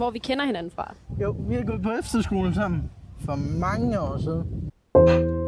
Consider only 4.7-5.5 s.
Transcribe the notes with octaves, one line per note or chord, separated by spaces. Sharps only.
E2 C5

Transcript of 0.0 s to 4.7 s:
hvor vi kender hinanden fra? Jo, vi har gået på efterskole sammen for mange år siden